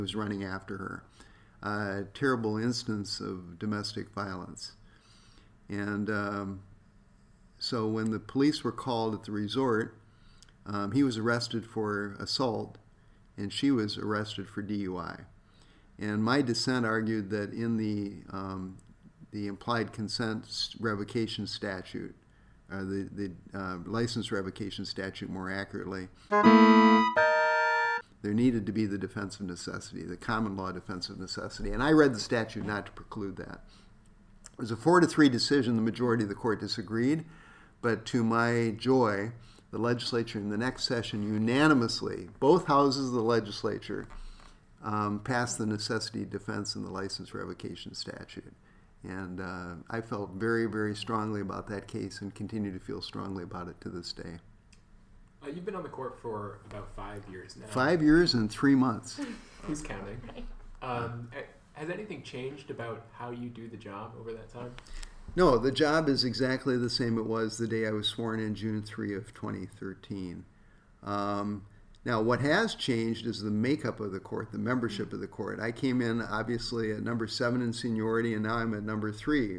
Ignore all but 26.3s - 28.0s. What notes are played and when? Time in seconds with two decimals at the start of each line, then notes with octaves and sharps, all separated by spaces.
26.31 G#3
26.43 A3 A#3 E4 B5 D#6
27.17 A#4 D#5 A5 G6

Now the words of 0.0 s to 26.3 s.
was running after her. A terrible instance of domestic violence. And um, so when the police were called at the resort, um, he was arrested for assault, and she was arrested for DUI. And my dissent argued that in the um, the implied consent revocation statute, uh, the the uh, license revocation statute, more accurately,